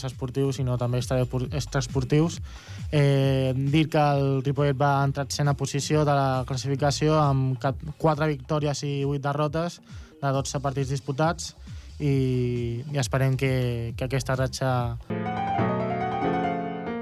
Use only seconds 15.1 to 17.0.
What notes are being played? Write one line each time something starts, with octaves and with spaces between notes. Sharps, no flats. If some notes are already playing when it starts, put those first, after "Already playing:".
Already playing: A2 F3 G#3
F#5
G5
G5
F5
B2 F#3 A3 E5
D#5
E5
F5
F#5
G5
C#3 F3 A3 F#5
F#5
F5
A#3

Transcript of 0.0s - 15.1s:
esportius, sinó també extra- extraesportius. Eh, dir que el Ripollet va entrar en a posició de la classificació amb 4 victòries i 8 derrotes de 12 partits disputats i, i esperem que, que aquesta ratxa